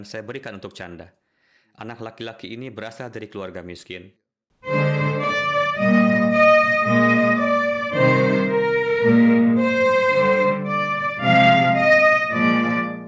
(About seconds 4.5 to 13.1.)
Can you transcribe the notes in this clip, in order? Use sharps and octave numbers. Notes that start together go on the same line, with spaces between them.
D3 G#3 C5
D5
A#2 G3 D#5
D#5
A#2 G#3 D#5
D5
C3 D#3 G3 C5
A#4
A#2 G#3
C5
D3 G3
D5
C3 F3 G#3 F5
D#5
A#2 F3 G#3 D5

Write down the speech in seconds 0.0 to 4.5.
saya berikan untuk canda. Anak laki-laki ini berasal dari keluarga miskin.